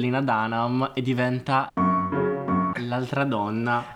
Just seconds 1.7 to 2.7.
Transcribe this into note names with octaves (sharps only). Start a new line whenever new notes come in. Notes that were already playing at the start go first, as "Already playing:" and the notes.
F#2 C#6
C#3 F#3 C#4
F#2 C#6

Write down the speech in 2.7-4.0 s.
l'altra donna.